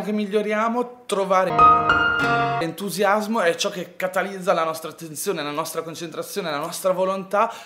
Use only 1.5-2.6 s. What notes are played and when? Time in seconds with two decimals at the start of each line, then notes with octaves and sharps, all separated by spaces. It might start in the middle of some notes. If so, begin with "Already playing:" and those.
Already playing: G#2 D#3 A#3
1.59 D#6
1.89 F6
2.19 C#3 F#3 A#3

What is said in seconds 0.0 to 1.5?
che miglioriamo, trovare